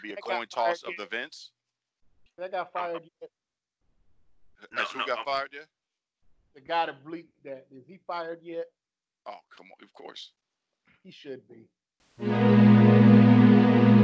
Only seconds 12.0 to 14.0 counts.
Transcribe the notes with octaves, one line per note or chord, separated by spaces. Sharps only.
A#2 G#3 A#3 B3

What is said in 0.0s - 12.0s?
be a coin toss of the Vince. That got uh-huh. fired yet. No, That's who no, got no. fired yet? The guy that bleeped that. Is he fired yet? Oh, come on. Of course. He should be.